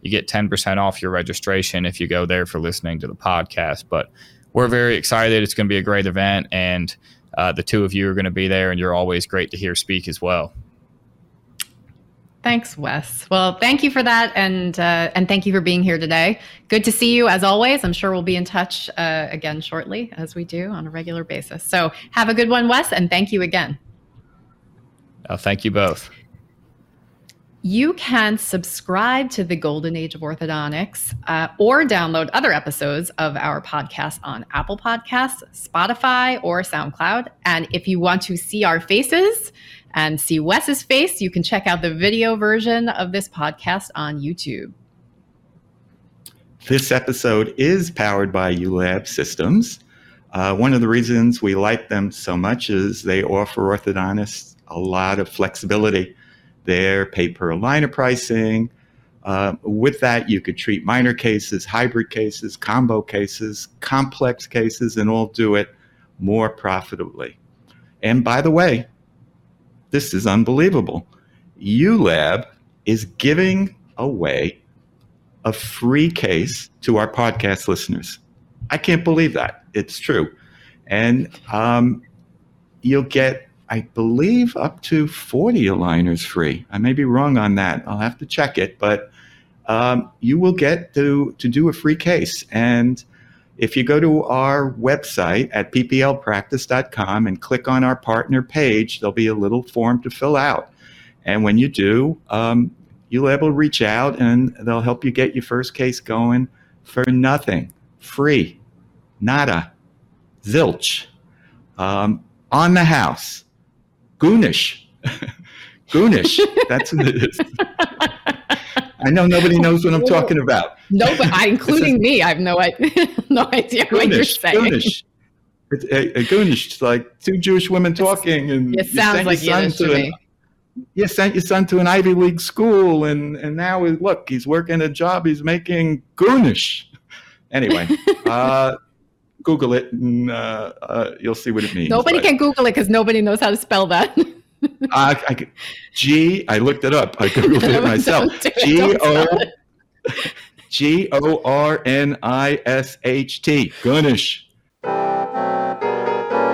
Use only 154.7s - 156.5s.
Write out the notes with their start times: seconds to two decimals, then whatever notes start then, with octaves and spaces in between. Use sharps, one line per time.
154.84 C3 E3 G3 C4 A4 B4
155.33 B2 F#3 A3 C4
155.81 B2 G3 B3 G#4 A#4
156.06 G#4 A#4
156.30 A#2 G3 A#3 C#4 A4 B4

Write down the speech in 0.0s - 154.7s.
You get 10% off your registration if you go there for listening to the podcast. But we're very excited. It's going to be a great event, and uh, the two of you are going to be there, and you're always great to hear speak as well. Thanks, Wes. Well, thank you for that, and uh, and thank you for being here today. Good to see you as always. I'm sure we'll be in touch uh, again shortly, as we do on a regular basis. So have a good one, Wes, and thank you again. Uh, thank you both. You can subscribe to the Golden Age of Orthodontics uh, or download other episodes of our podcast on Apple Podcasts, Spotify, or SoundCloud. And if you want to see our faces and see Wes's face, you can check out the video version of this podcast on YouTube. This episode is powered by ULab Systems. Uh, one of the reasons we like them so much is they offer orthodontists a lot of flexibility there, pay per aligner pricing. Uh, with that, you could treat minor cases, hybrid cases, combo cases, complex cases, and all do it more profitably. And by the way, this is unbelievable. ULab is giving away a free case to our podcast listeners. I can't believe that. It's true. And um, you'll get I believe up to 40 aligners free. I may be wrong on that. I'll have to check it, but um, you will get to, to do a free case. And if you go to our website at pplpractice.com and click on our partner page, there'll be a little form to fill out. And when you do, um, you'll be able to reach out and they'll help you get your first case going for nothing, free, nada, zilch, um, on the house. Goonish. Goonish. That's what it is. I know nobody knows what I'm talking about. No, but I, including me, I have no, no idea goonish, what you're saying. Goonish. It's a, a goonish. It's like two Jewish women talking, and it sounds like Yiddish to, to me. An, you sent your son to an Ivy League school, and and now look, he's working a job. He's making goonish. Anyway, uh, Google it, and uh, uh, you'll see what it means. Nobody but, can Google it because nobody knows how to spell that. I, I, G. I looked it up. I googled it myself. G O G O R N I S H T. Goonish,